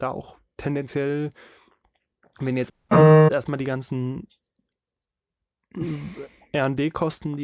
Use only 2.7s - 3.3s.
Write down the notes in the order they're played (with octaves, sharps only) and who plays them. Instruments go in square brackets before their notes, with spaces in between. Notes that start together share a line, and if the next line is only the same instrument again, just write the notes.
[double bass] D#3